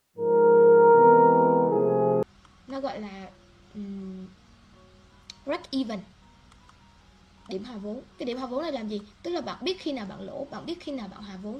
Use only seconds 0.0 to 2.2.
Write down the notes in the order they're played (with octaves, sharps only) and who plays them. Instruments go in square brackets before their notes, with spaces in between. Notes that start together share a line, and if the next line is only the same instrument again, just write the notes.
[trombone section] G#2 F3 G#3 A#4
C3 E3 G#3 B3
C3 F3 A3 G#4